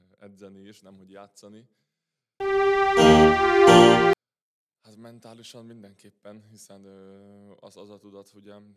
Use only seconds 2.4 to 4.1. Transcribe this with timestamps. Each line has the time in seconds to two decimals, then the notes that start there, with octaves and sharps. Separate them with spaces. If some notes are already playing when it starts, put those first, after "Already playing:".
Already playing: G4
2.62 G4
2.97 D#2 D#3 A#3
3.32 F4
3.67 A#2 F3 A#3 D4 G4